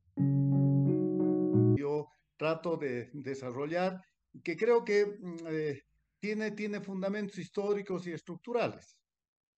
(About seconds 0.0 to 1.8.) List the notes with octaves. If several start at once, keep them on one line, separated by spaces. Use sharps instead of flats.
C#3 F#3 C#4
C#3 F#3 C#4
F#3 D#4 F#4
F#3 D#4 F#4
A#2 G#3 D#4 F#4